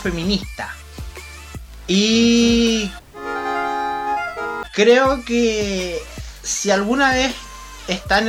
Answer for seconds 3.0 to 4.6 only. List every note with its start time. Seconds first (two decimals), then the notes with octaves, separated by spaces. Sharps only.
3.14 C#4 F4 G#4
3.25 A#4
3.35 G5
3.45 G5
3.54 F5
3.63 G5
4.06 G#5
4.16 F5
4.27 E5
4.37 A#3 E4 G#4 A#4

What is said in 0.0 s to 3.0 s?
feminista. Y